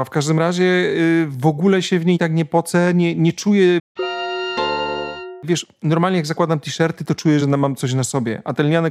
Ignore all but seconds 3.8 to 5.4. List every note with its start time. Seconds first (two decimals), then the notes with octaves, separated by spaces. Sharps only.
3.99 F#4 F5 A#5 F6
4.57 D2 C5 A5